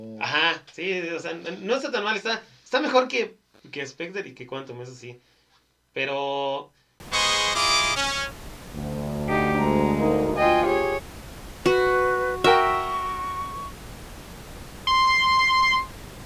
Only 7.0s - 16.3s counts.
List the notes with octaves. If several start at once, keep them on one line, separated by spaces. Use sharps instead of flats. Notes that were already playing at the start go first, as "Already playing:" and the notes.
G#3 B3 G#4 C5 D#5 C#6
E4 F4 G#4 D#5 D6
C#4
D2
D#4 G4
G#3 A#5
A#3 D#4
F4 D#5 G5 G#5
G4 G#4 C#5
F#4 B4
F#4 A#4 E5 G5 C#6
C6